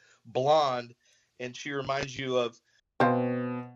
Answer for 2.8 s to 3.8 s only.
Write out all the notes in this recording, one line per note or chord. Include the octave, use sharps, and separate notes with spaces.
B2 C4 C5 F5